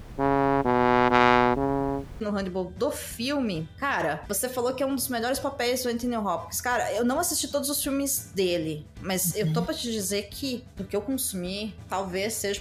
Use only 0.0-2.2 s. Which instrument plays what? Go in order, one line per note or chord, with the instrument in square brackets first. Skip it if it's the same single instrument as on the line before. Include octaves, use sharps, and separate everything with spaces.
[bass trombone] C#3
B2
B2
C#3